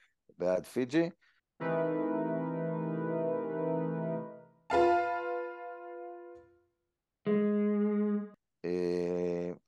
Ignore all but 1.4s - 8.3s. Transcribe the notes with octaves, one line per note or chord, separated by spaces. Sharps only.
C3 E3 A3 D#4 A#4 B4
F4 B4 F5 A5
G#3